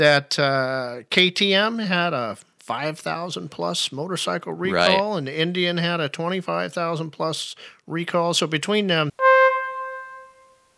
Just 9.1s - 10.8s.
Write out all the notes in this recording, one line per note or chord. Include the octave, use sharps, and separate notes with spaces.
C5